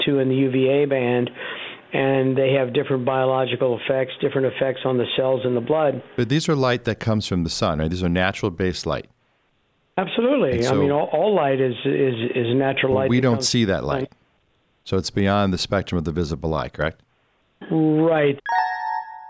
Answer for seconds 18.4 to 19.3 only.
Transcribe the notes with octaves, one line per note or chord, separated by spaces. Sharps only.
F#5 A5 A#5 G#6 A#6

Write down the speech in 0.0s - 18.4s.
two in the UVA band, and they have different biological effects, different effects on the cells in the blood. But these are light that comes from the sun, right? These are natural based light. Absolutely. So, I mean, all, all, light is, is, is natural light. We don't see that light. So it's beyond the spectrum of the visible light, correct? Right.